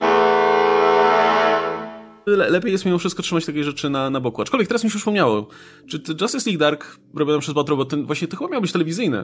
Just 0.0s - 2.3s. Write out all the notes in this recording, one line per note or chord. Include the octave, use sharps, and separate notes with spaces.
E2 A3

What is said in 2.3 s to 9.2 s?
lepiej jest mimo wszystko trzymać takie rzeczy na, na boku. Aczkolwiek teraz mi się przypomniało, czy Justice League Dark robione przez Batro, bo ten, właśnie to chyba miało być telewizyjne,